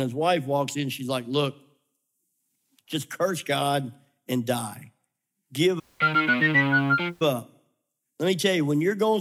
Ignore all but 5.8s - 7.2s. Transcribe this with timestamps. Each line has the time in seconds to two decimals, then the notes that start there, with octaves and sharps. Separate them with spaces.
6.02 D#3 F6
6.15 D#3 F6
6.28 B2 F#6
6.41 D#3 A#6
6.54 C#3 B6
6.72 F#6
6.90 F6
6.99 F3